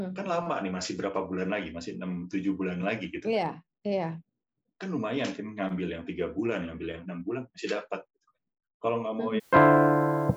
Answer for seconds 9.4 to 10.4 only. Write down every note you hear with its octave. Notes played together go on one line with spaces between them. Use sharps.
D3 E4 F4 C5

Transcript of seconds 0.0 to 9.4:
Kan lama nih masih berapa bulan lagi? Masih 6 7 bulan lagi gitu. Iya. Iya. Kan lumayan kan ngambil yang tiga bulan, ngambil yang enam bulan masih dapat. Kalau nggak mau hmm.